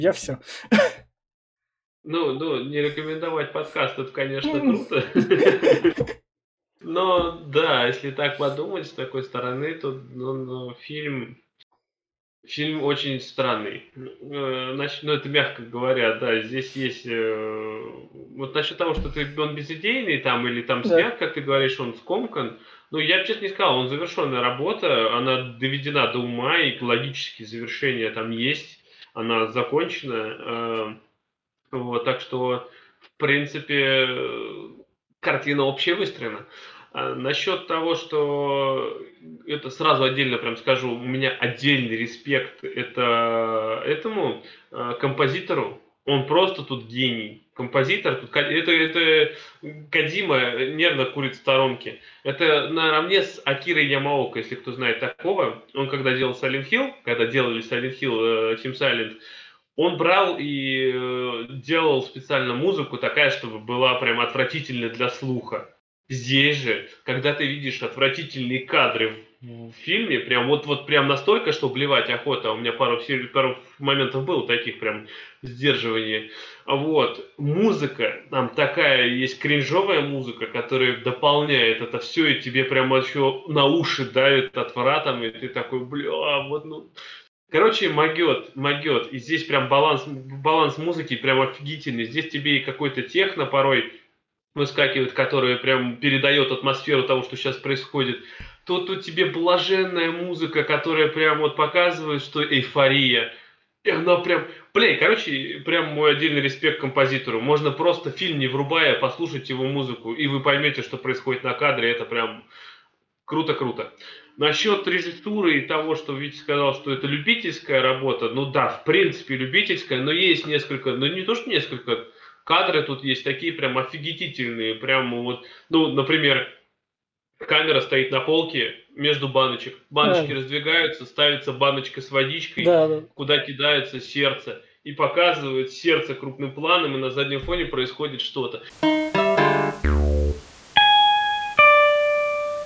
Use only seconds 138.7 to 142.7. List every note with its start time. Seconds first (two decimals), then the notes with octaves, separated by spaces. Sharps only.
138.83 D#4
139.14 G3 E5
139.37 D3 G3 G#3 F4
139.84 D2
140.77 G#5
141.59 D5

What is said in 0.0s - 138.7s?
Я все. Ну, ну, не рекомендовать подкаст, это, конечно, круто. Но да, если так подумать с такой стороны, то ну, ну, фильм фильм очень странный. Э, значит, ну это мягко говоря, да, здесь есть э, вот насчет того, что ты он безидейный там или там снят, да. как ты говоришь, он скомкан. Ну, я бы честно не сказал, он завершенная работа, она доведена до ума, и логические завершения там есть, она закончена. Э, вот, так что, в принципе, картина общая выстроена. А насчет того, что это сразу отдельно прям скажу, у меня отдельный респект это этому э, композитору. Он просто тут гений. Композитор, тут, это, это Кадима нервно курит в сторонке. Это наравне с Акирой Ямаоко, если кто знает такого. Он когда делал Silent Hill, когда делали Silent Hill, э, Team Silent, он брал и э, делал специально музыку такая, чтобы была прям отвратительная для слуха. Здесь же, когда ты видишь отвратительные кадры в фильме, прям вот, вот прям настолько, что блевать охота. У меня пару, пару моментов было таких прям сдерживаний. Вот. Музыка, там такая есть кринжовая музыка, которая дополняет это все, и тебе прям еще на уши давит отвратом, и ты такой, бля, вот ну... Короче, могет, могет. И здесь прям баланс, баланс музыки прям офигительный. Здесь тебе и какой-то техно порой выскакивает, который прям передает атмосферу того, что сейчас происходит тут тебе блаженная музыка, которая прям вот показывает, что эйфория. И она прям... Блин, короче, прям мой отдельный респект композитору. Можно просто фильм не врубая послушать его музыку, и вы поймете, что происходит на кадре. Это прям круто-круто. Насчет режиссуры и того, что Витя сказал, что это любительская работа, ну да, в принципе любительская, но есть несколько, ну не то, что несколько, кадры тут есть такие прям офигительные, прям вот, ну, например, камера стоит на полке между баночек. Баночки да. раздвигаются, ставится баночка с водичкой, да, да. куда кидается сердце. И показывает сердце крупным планом, и на заднем фоне происходит что-то.